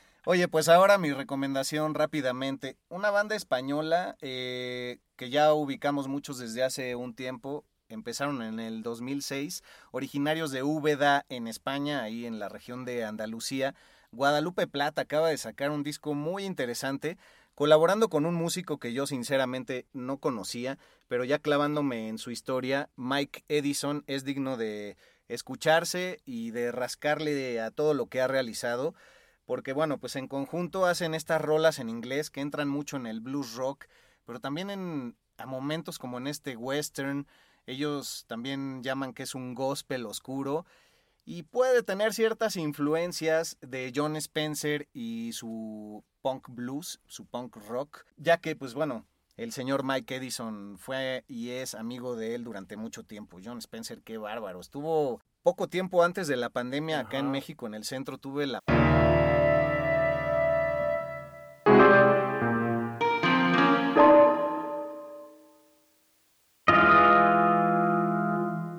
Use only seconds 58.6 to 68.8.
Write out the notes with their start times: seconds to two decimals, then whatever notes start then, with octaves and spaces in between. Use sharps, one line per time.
58.68 D#2 A#2 C#3 F3 D5 E5
61.66 C3 G#3 E4 F#4 G#4
61.79 G4 D5 C6 D6 E6 G6
62.41 A#2
63.01 A#4
63.23 F3 C4
63.54 A#3 C#4
63.96 D#4 A4 D5 D#5 A5 C6
66.68 E3 G#3 F4 D#5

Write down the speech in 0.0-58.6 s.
Oye, pues ahora mi recomendación rápidamente. Una banda española eh, que ya ubicamos muchos desde hace un tiempo. Empezaron en el 2006, originarios de Úbeda en España, ahí en la región de Andalucía. Guadalupe Plata acaba de sacar un disco muy interesante colaborando con un músico que yo sinceramente no conocía, pero ya clavándome en su historia, Mike Edison es digno de escucharse y de rascarle a todo lo que ha realizado, porque bueno, pues en conjunto hacen estas rolas en inglés que entran mucho en el blues rock, pero también en a momentos como en este western, ellos también llaman que es un gospel oscuro y puede tener ciertas influencias de John Spencer y su punk blues, su punk rock, ya que pues bueno, el señor Mike Edison fue y es amigo de él durante mucho tiempo. John Spencer, qué bárbaro. Estuvo poco tiempo antes de la pandemia acá en México, en el centro, tuve la